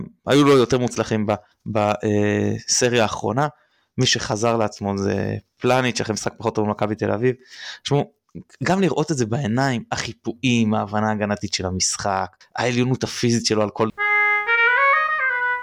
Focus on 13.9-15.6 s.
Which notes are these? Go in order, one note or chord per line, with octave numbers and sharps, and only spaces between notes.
G#4
A#4
A#4
B4
C#5
D#5
D#5
C5
B4
B4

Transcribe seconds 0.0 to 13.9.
היו לו יותר מוצלחים בסריה האחרונה. מי שחזר לעצמו זה פלניץ' אחרי משחק פחות טוב במכבי תל אביב. תשמעו, גם לראות את זה בעיניים, החיפויים, ההבנה ההגנתית של המשחק, העליונות הפיזית שלו על כל